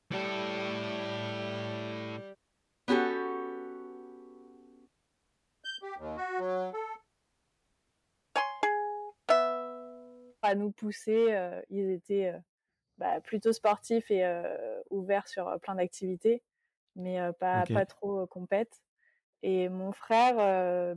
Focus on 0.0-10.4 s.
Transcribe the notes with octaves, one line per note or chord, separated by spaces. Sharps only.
A2 G3 A4
B3 C#4 F#4 G4 A4
G6
G4
D#2
F#4
F#3
A4
C#5 G#5 C6
G#4
B3 E5